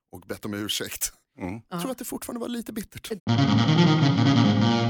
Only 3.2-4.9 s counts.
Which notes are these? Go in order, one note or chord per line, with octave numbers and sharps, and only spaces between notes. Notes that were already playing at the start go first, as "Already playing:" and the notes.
A#2
C#3
G#2
A#2
D#3
F3
D#3
C#3
A#2
C#3
A#2
G#2
A#2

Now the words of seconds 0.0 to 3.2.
och bett om ursäkt. Jag tror att det fortfarande var lite bittert.